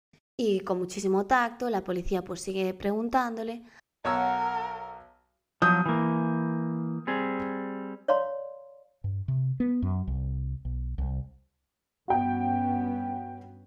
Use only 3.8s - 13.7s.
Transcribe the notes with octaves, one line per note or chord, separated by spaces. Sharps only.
B1 F#4 A4 A#4 C#5 F#5 E6
F3 F#3 D#6 G6
E3 A#3
G3 C4 G#4
C#5 D5 F5 A#5 C6
G2
C3
B3
F#2
C2
B1
C2
G2 B3 C#4 F#4 G5